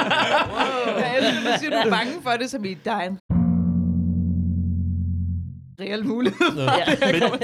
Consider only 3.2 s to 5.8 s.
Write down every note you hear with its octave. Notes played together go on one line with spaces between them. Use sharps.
F1 F3 F#3 A#3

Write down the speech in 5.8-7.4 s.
reel mulighed. Ja. Men,